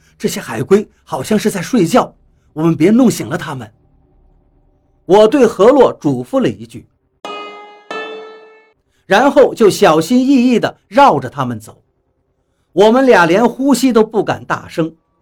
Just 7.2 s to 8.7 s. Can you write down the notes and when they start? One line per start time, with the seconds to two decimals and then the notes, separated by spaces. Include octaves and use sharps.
7.25 G#4
7.91 A4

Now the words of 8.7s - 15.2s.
然后就小心翼翼地绕着他们走。我们俩连呼吸都不敢大声，